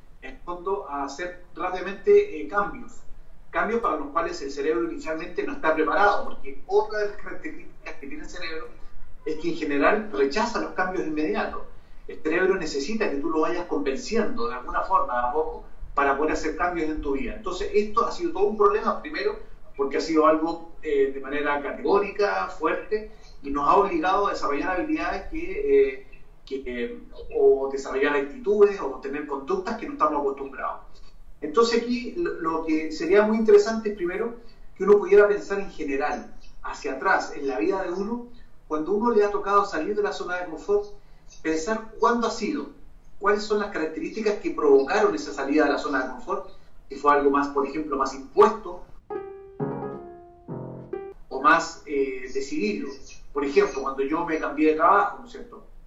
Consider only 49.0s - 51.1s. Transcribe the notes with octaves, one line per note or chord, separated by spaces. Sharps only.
G#4
G4
C#2 C#3 G3 A#3 C#4 G#4
A#4
G#4
F4
F1 F2 C3
G4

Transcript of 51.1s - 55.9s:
o más eh, decidido. Por ejemplo, cuando yo me cambié de trabajo, ¿no es cierto?